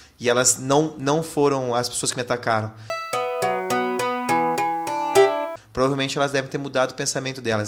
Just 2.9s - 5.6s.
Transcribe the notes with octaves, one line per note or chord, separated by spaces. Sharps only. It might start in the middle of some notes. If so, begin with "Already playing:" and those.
Already playing: E5
B3
F#3
B3
B3
E3
E3
D4
E4 G4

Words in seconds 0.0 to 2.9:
e elas não, não foram as pessoas que me atacaram.